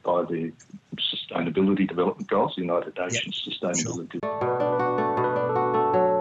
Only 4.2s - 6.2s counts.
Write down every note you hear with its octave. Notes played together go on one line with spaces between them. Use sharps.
A3 D5
B2
B4
D4
B4
F#4
A3 A4
B2
B4
D4
A4
F#4
A3 A4
F#3